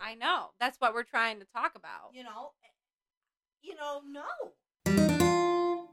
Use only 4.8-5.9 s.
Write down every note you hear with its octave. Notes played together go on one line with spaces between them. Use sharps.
G3
D#4
D4
F4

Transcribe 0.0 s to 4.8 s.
I know. That's what we're trying to talk about. You know, eh, you know, no.